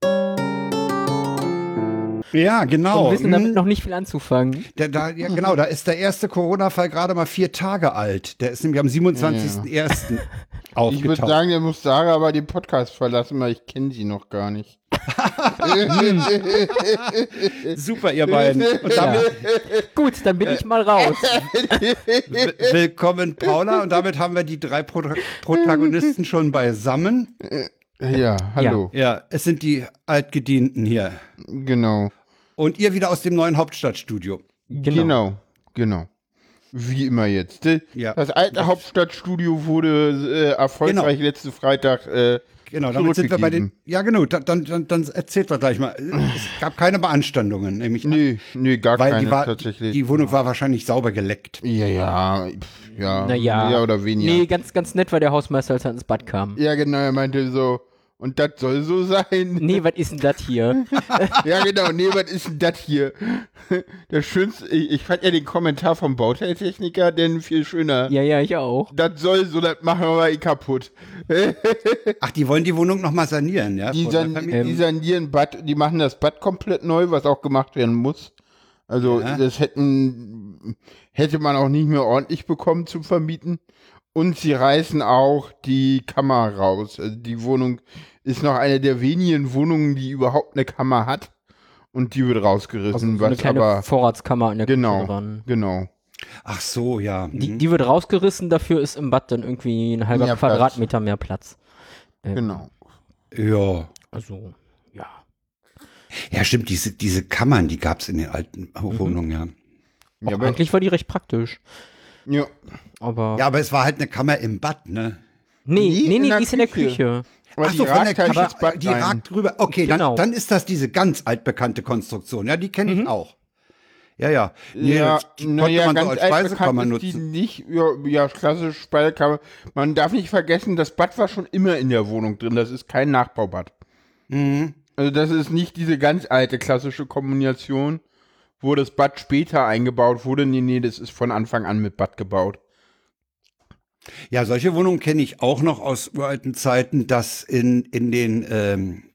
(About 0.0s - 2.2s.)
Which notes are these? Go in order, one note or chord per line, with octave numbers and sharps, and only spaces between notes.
G3 C#5
C#3 A#4
C#4 A4
G4
C#3 A4
A#4
G4
F3 A4
A2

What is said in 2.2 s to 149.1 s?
Ja, genau. Und wissen damit Hm. noch nicht viel anzufangen. Der, da, ja, genau, da ist der erste Corona-Fall gerade mal vier Tage alt. Der ist nämlich am 27.01. Ich würde aufgetaucht. sagen, der muss Sarah aber den Podcast verlassen, weil ich kenne sie noch gar nicht. Super, ihr beiden. Und damit Gut, dann bin ich mal raus. willkommen, Paula. Und damit haben wir die drei Pro Protagonisten schon beisammen. Ja, hallo. Ja, es sind die Altgedienten hier. Genau. Und ihr wieder aus dem neuen Hauptstadtstudio. Genau. Genau. Genau. Wie immer jetzt. Äh, Ja. Das alte Hauptstadtstudio wurde äh, erfolgreich letzten Freitag. Äh, Genau, damit sind wir bei den. Ja, genau, dann, dann, dann, erzählt wir gleich mal. Es gab keine Beanstandungen, nämlich. Nee, nee, gar weil keine die, war, tatsächlich. die Wohnung war wahrscheinlich sauber geleckt. ja, ja, pf, ja. Naja. Mehr oder weniger. Nee, ganz, ganz nett war der Hausmeister, als er ins Bad kam. Ja, genau, er meinte so, und das soll so sein. Nee, was ist denn das hier? Ja, genau, nee, was ist denn das hier? Das Schönste, ich, ich fand ja den Kommentar vom Bauteiltechniker denn viel schöner. Ja, ja, ich auch. Das soll so, das machen wir mal eh kaputt. Ach, die wollen die Wohnung nochmal sanieren, ja? Die, san Vermietung? die sanieren Bad, die machen das Bad komplett neu, was auch gemacht werden muss. Also Ja. das hätten hätte man auch nicht mehr ordentlich bekommen zum Vermieten. Und sie reißen auch die Kammer raus. Also die Wohnung ist noch eine der wenigen Wohnungen, die überhaupt eine Kammer hat. Und die wird rausgerissen, Also so eine was kleine aber Vorratskammer in der Küche genau, dran. genau. Ach so, ja. Die, Mhm. die wird rausgerissen, dafür ist im Bad dann irgendwie ein halber Mehr Platz. Quadratmeter mehr Platz. Genau. Ja. Also, ja. Ja, stimmt, diese, diese Kammern, die gab's in den alten Wohnungen, ja. Auch Ja, aber, eigentlich war die recht praktisch. ja, Aber. Ja, aber es war halt eine Kammer im Bad, ne? nee, Nee, nee, in nee, die ist in der Küche. Aber Ach so, von der halt Kammer, die rein. ragt drüber. Okay, Genau. dann, dann ist das diese ganz altbekannte Konstruktion. Ja, die kenne ich auch. Ja, ja. Nee, ja, naja, man so ganz als altbekannt Speisekammer ist die nutzen. nicht, ja, ja, klassisch Speisekammer. Man darf nicht vergessen, das Bad war schon immer in der Wohnung drin. Das ist kein Nachbaubad. Mhm. Also das ist nicht diese ganz alte klassische Kombination, wo das Bad später eingebaut wurde. Nee, nee, das ist von Anfang an mit Bad gebaut. Ja, solche Wohnungen kenne ich auch noch aus uralten Zeiten, dass in, in den ähm,